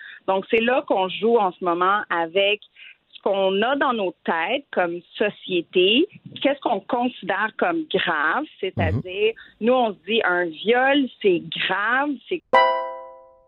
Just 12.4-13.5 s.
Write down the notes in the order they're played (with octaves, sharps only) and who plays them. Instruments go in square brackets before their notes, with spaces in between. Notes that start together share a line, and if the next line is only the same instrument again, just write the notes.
[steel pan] C5 E5 G5 B5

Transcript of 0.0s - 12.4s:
Donc, c'est là qu'on joue en ce moment avec qu'on a dans nos têtes comme société, qu'est-ce qu'on considère comme grave, c'est-à-dire, nous, on se dit un viol, c'est grave, c'est